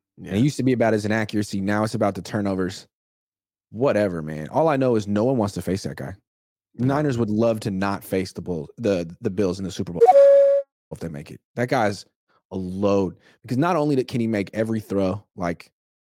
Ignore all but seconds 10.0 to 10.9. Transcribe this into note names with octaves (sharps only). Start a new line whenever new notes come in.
A#4
F#5
C#5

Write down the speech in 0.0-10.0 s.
And it used to be about his inaccuracy. Now it's about the turnovers. Whatever, man. All I know is no one wants to face that guy. Niners would love to not face the Bulls, the the Bills in the Super Bowl